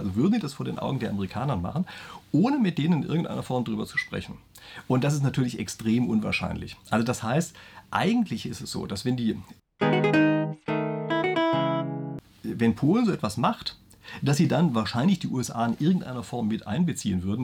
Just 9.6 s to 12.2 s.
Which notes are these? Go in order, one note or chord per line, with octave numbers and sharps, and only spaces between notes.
D#3 G#3 B3 D#4 G#4
F#4
G#4
D#4
D#3 A3 D#4
E4
F#4
E4
C#3 E3 G#3